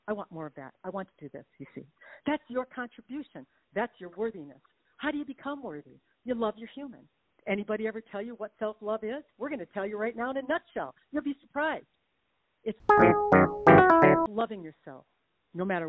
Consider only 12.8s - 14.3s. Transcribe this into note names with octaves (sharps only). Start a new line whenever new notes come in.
G#4
A#1 A2 F3
F#2 D#3 F#3
G#1 F#2 C#3 E3 G4
F#4
E4
D3 F#3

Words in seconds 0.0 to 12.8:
I want more of that. I want to do this, you see. That's your contribution. That's your worthiness. How do you become worthy? You love your human. Anybody ever tell you what self-love is? We're going to tell you right now in a nutshell. You'll be surprised. It's